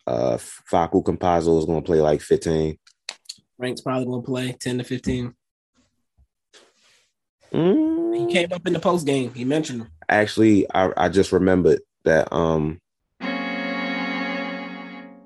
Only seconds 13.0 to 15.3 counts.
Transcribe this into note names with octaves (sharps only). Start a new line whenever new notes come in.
F#3 A#3 C4 C#4 G#4 C#5